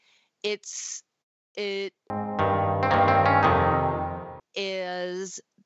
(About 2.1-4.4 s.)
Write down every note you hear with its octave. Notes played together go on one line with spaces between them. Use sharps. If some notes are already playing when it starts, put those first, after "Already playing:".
Already playing: G#2 C4
G2 D#3
C4
G2 D#3 A#3
C4
C#4
F2 C3 D#3 D#4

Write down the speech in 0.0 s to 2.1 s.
it's it